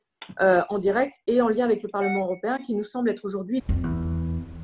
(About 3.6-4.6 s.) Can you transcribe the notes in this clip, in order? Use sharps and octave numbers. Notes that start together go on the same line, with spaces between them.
F2
E2